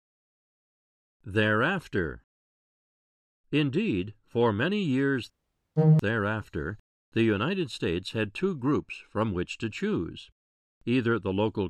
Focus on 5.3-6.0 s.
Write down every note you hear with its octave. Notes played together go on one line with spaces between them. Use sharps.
D#3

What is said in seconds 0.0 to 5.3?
Thereafter. Indeed, for many years